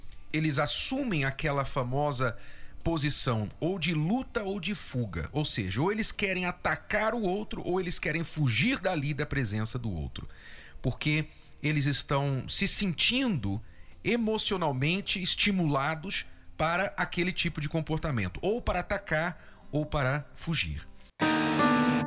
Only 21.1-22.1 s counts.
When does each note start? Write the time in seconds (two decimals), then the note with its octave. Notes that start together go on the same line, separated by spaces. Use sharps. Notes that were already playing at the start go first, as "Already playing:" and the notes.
21.22 D#2 D3 D#4
21.59 B3 D4